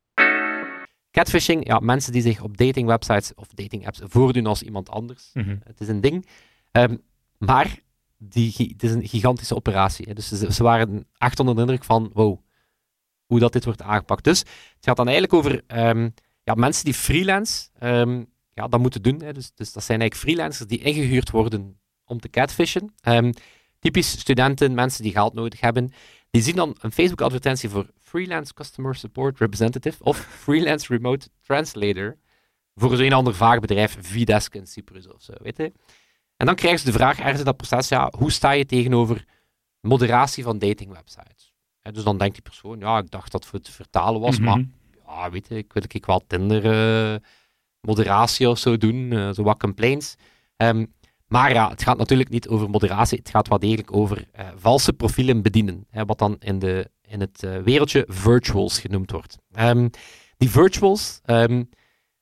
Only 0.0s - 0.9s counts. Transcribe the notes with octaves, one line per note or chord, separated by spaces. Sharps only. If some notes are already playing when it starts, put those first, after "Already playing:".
A3 C#4 D#4 F#4 A4